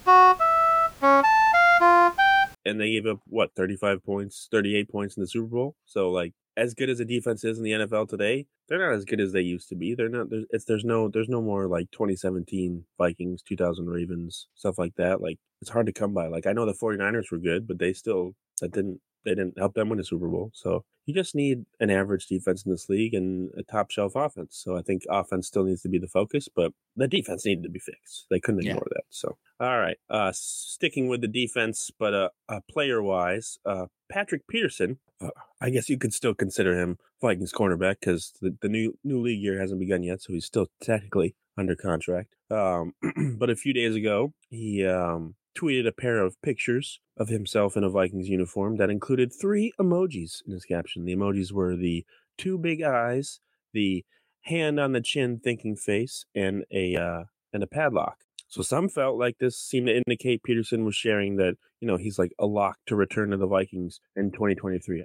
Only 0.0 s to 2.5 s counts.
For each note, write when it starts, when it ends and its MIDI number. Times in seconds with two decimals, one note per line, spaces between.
0.07 0.31 66
0.40 0.86 76
1.02 1.20 61
1.23 1.51 81
1.54 1.77 77
1.81 2.07 65
2.18 2.43 79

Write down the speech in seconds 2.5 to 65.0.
and they gave up what 35 points, 38 points in the Super Bowl. So like as good as the defense is in the NFL today, they're not as good as they used to be. They're not there's it's there's no there's no more like 2017 Vikings, 2000 Ravens, stuff like that. Like it's hard to come by. Like I know the 49ers were good, but they still that didn't they didn't help them win a Super Bowl. So you just need an average defense in this league and a top shelf offense. So I think offense still needs to be the focus, but the defense needed to be fixed. They couldn't Yeah. ignore that. So all right, uh, sticking with the defense, but uh, uh player wise, uh, Patrick Peterson. Uh, I guess you could still consider him Vikings cornerback because the, the new new league year hasn't begun yet, so he's still technically under contract. Um, but a few days ago, he um, tweeted a pair of pictures of himself in a Vikings uniform that included three emojis in his caption. The emojis were the two big eyes, the hand on the chin thinking face, and a uh, and a padlock. So some felt like this seemed to indicate Peterson was sharing that, you know, he's like a lock to return to the Vikings in 2023.